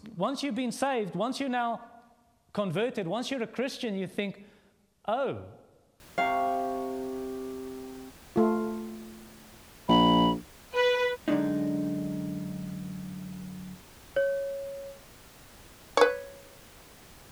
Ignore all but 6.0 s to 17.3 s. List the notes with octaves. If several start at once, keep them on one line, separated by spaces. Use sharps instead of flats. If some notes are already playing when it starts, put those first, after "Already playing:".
C3 G4 F5 C#6
A3 F4
A#1 B5
B4
F#2 D3 D#3 G#3 D4 D#4
C#5
B4 C#5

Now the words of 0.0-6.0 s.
once you've been saved, once you're now converted, once you're a Christian, you think, oh,